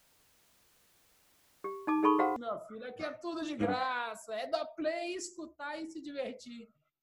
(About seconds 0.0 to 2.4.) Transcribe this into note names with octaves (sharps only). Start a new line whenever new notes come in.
G4
D#4 A5 D6
D#4 G#4 A4 A5 B5 C#6
F#4 G4 C5 F5 F#5 A#5